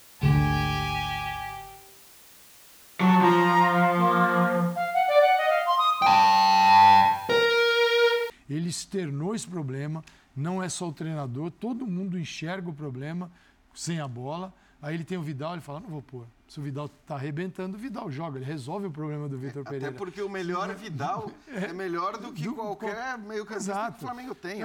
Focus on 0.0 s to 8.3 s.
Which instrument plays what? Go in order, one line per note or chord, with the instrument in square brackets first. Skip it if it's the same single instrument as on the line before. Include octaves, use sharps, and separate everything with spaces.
[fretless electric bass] G#1 D3 [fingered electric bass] D2 [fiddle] G4 [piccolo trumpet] G#5
[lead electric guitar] F#3 [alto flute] A5
[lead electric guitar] F3 [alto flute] A#5
[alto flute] F5
A#3
[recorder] F5
F#5
D5
F#5
D#5
F5
C6
D#6
[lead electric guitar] G5 A5
A#4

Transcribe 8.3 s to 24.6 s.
ele externou esse problema, não é só o treinador, todo mundo enxerga o problema sem a bola. Aí ele tem o Vidal, ele fala: não vou pôr. Se o Vidal está arrebentando, o Vidal joga, ele resolve o problema do Vitor Até Pereira. porque o melhor Vidal é melhor do que Do- qualquer meio-campista que o Flamengo tenha.